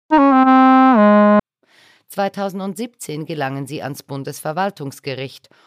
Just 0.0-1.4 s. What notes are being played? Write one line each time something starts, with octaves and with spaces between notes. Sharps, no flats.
D#4
C#4
C4
C4
G#3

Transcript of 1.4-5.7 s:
2017 gelangen sie ans Bundesverwaltungsgericht